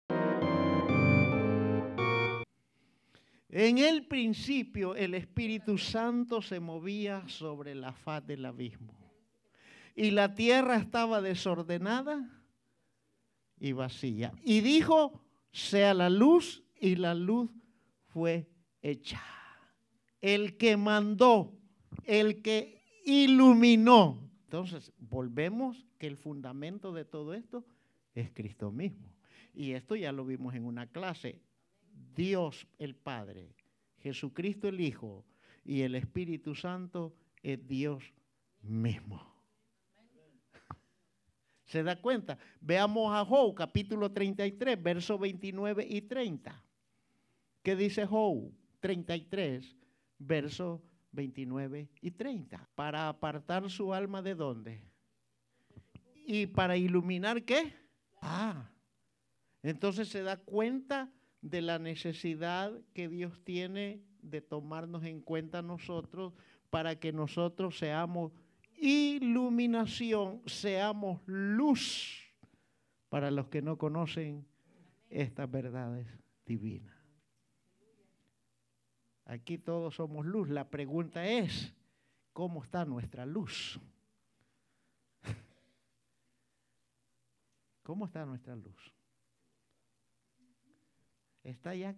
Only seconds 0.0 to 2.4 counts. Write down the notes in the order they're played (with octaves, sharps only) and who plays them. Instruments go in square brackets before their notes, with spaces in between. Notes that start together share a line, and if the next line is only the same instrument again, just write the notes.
[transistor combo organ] E3 F#3 B3 D#4 A#4 C5
F#2 D#3 E3 C4 D4 C6
G2 B2 D3 C4 D6
G#2 C4 A4
A#2 F#4 A#4 C#6 D6